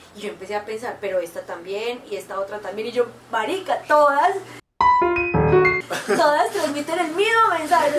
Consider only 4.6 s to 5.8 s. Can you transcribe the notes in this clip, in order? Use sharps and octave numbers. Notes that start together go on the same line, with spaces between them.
B5
F4
D#7
D#1
F#4
C7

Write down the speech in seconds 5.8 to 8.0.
todas transmiten el mismo mensaje.